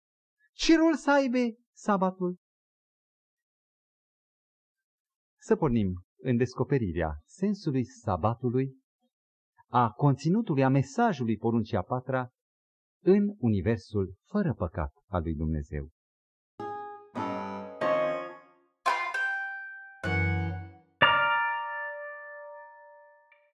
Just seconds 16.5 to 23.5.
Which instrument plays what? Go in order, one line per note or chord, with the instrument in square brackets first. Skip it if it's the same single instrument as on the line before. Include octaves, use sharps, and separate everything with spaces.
[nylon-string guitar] G#4
[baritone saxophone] G2 [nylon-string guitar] B3 C#4 A4 [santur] D#5
[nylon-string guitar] D#3 C4 [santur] F3 C#5 C6 [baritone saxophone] C#4 [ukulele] D#5
[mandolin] F4 G5 B5
G5
[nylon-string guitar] F#2 E3 [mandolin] F#5
[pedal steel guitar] D5 A#5 D6 F6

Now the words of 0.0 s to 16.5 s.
Ce rol să aibă sabatul? Să pornim în descoperirea sensului sabatului, a conținutului, a mesajului poruncii a patra în universul fără păcat al lui Dumnezeu.